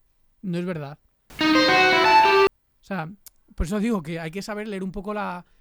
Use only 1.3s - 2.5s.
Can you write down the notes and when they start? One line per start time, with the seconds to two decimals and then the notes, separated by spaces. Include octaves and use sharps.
1.41 D#4
1.55 C5
1.68 F#4
1.93 E4
2.05 A5
2.25 G4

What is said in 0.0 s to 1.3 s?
No es verdad.